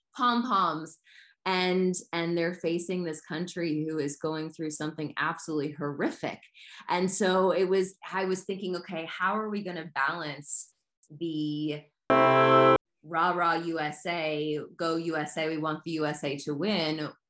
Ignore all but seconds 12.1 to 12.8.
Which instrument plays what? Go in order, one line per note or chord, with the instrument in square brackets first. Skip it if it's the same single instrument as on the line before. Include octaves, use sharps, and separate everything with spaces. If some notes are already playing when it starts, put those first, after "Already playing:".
Already playing: [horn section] C3 A3 C4 E4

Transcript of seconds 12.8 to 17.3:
rah rah usa go usa we want the usa to win